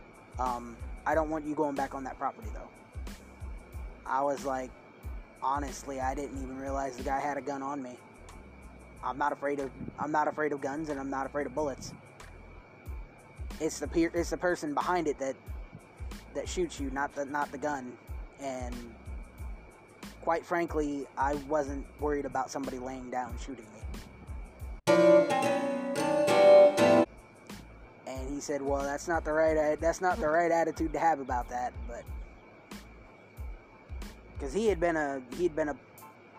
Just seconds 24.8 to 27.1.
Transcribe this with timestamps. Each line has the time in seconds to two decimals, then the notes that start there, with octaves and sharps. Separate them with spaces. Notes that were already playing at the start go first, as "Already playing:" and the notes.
24.87 E3 F3 D4 C#5 D5
25.30 C4 G#5
25.42 F#3 B3 C#4
25.96 F#2 D#3 D4
26.27 F3 G3 G#3 B3 D4 F#4
26.77 F2 A2 F3 G3 B3 E4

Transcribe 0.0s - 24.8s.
Um, I don't want you going back on that property though. I was like, honestly, I didn't even realize the guy had a gun on me. I'm not afraid of I'm not afraid of guns and I'm not afraid of bullets. It's the pe- it's the person behind it that that shoots you, not the not the gun. And quite frankly, I wasn't worried about somebody laying down shooting